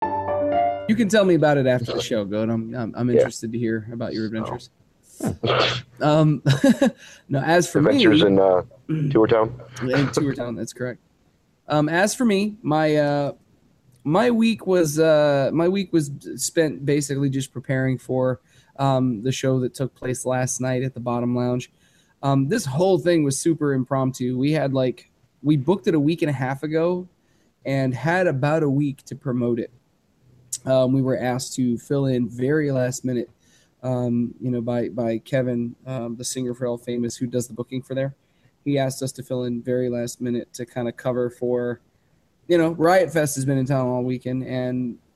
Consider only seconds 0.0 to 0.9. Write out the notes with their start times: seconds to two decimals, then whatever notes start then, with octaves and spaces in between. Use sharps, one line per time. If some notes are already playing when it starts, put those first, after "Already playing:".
0.02 G2 A5
0.28 D5
0.40 D4
0.52 F5